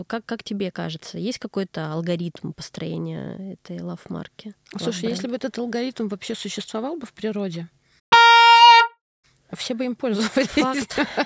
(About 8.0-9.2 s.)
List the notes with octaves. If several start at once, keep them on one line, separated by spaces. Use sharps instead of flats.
A#4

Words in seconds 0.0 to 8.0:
Как, как тебе кажется, есть какой-то алгоритм построения этой лав-марки? Слушай, если бы этот алгоритм вообще существовал бы в природе,